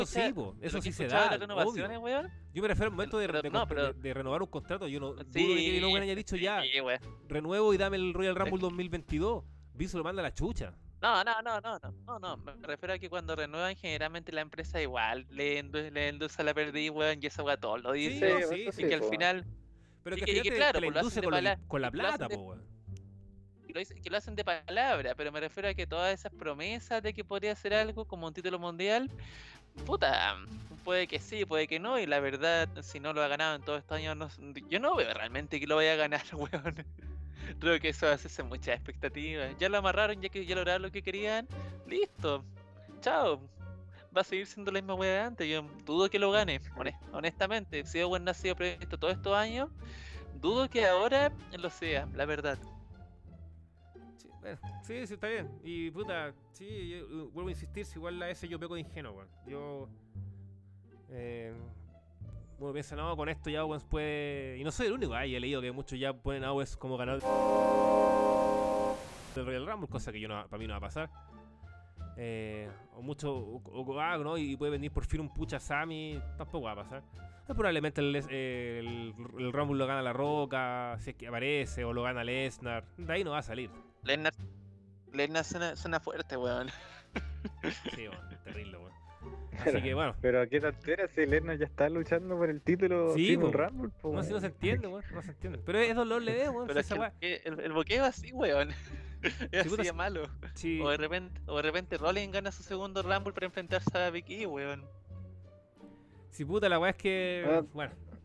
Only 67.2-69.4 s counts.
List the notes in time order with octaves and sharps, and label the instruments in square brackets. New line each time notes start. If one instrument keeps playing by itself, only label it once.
[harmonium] E2 G#3 C#4 D#4 C5 G5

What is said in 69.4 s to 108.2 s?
del Royal Rumble, cosa que yo no, para mí no va a pasar. Eh, o mucho, o, o- ah, ¿no? Y puede venir por fin un pucha Sammy, tampoco va a pasar. Eh, probablemente el, eh, el, el Rumble lo gana La Roca, si es que aparece, o lo gana Lesnar. De ahí no va a salir. Lesnar Lesnar suena, suena fuerte, weón. Sí, weón, terrible, weón. Así Pero- que bueno, Pero qué tontera si Lesnar ya está luchando por el título Sí. Rumble, po, no, si no weón. se entiende, weón, no se entiende. Pero es dolor le weón, Pero si es que el, el, el boqueo así, weón. Es así de malo. sí, O de repente, o de repente Rollins gana su segundo Rumble para enfrentarse a Big E, weón. si puta la weá es que. Ah. Bueno,